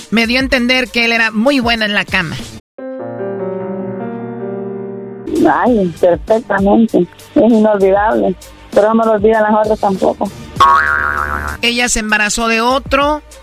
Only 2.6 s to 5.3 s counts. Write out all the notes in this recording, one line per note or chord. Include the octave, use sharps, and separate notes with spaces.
C4
A#2
G3
F#3
C2
B2
A#3
B2
G3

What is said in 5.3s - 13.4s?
Ay, perfectamente. Es inolvidable. Pero no lo olvidan las otras tampoco. Ella se embarazó de otro,